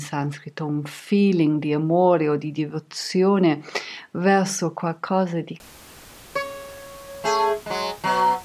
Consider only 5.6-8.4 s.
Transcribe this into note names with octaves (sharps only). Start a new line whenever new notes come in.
C#5
A3 G#4
F#3 G#3
B2 F#3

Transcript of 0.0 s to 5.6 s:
sanscrito, un feeling di amore o di devozione verso qualcosa di